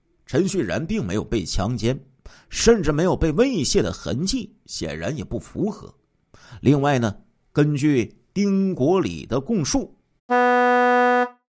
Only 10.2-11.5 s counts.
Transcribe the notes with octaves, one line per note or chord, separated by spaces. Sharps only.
B3